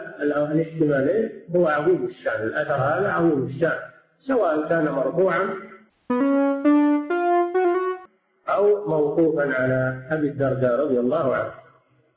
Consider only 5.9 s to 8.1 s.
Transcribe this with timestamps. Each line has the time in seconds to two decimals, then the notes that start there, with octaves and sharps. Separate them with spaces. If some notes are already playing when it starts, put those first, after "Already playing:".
6.10 B3
6.20 C#4
6.65 D4
7.10 F4
7.54 F#4
7.65 F4
7.74 F#4